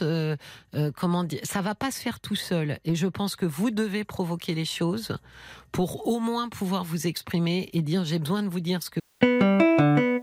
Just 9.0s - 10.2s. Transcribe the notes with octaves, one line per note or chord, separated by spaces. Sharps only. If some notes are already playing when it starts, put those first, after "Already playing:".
B3
G3
E4
D3
B3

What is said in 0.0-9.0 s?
euh, euh, comment dire Ça va pas se faire tout seul. Et je pense que vous devez provoquer les choses pour au moins pouvoir vous exprimer et dire j'ai besoin de vous dire ce que